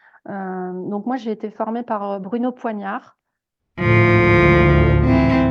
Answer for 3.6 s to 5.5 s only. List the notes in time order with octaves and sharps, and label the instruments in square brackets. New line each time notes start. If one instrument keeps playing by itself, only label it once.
[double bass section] G#1 D2 A2 [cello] F3
[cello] E3 C4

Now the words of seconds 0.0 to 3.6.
donc moi j'ai été formée par Bruno Poignard